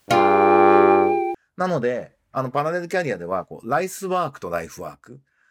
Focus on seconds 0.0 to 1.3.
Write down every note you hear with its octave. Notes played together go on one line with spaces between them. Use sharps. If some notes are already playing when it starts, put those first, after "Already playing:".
G2 F4 G4 G#4 G5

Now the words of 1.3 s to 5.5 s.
なので、あの、パラレルキャリアでは、こう、ライスワークとライフワーク。